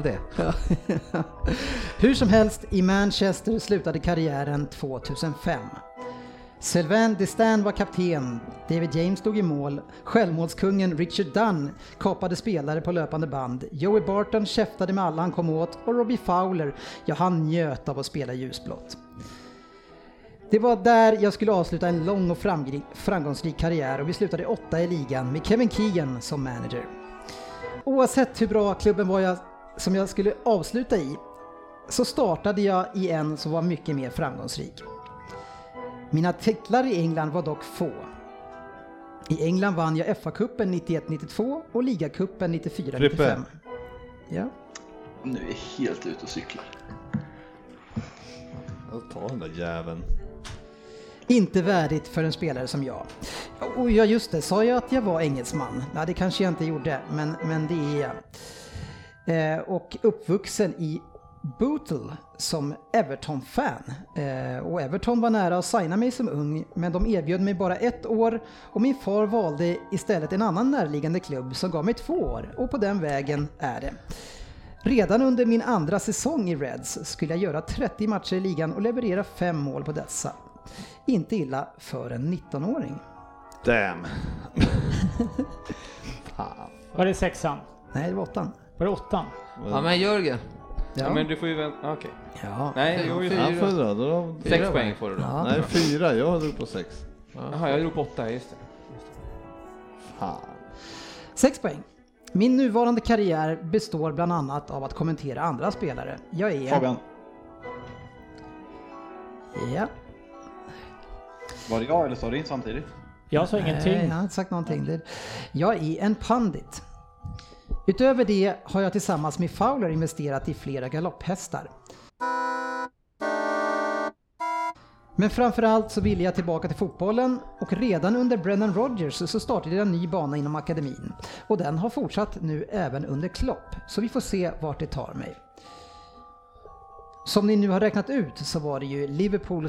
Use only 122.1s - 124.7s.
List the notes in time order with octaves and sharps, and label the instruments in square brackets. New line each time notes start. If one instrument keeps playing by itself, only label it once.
[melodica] C4 E4 B4
A3 D4 D#4 G4
E4 F5